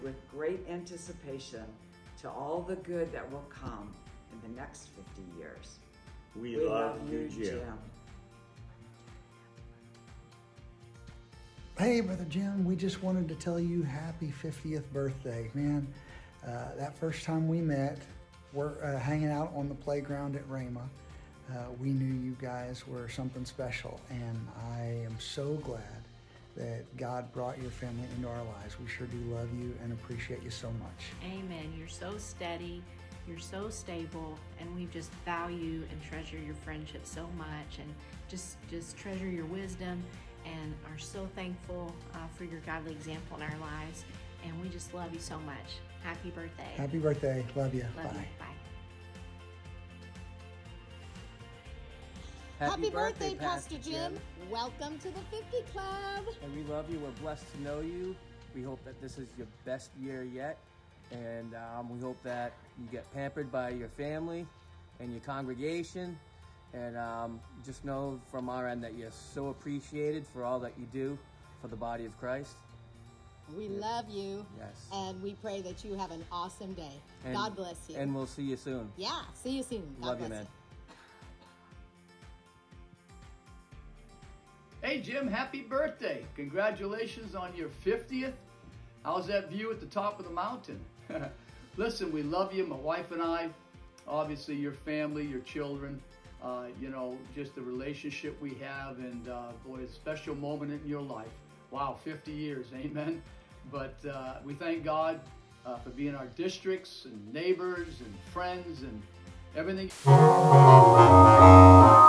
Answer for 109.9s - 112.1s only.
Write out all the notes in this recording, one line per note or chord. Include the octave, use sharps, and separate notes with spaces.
C#3 A#3 C#4 F#4 A#4
D#3
F3
D#3
C#3 A#3 C#4 F#4 A#4
C3
A#2
A#2 D#4 A4 D#5
F#2
A2
F#2 D#4 A4 D#5
A2 C4 D#4 A4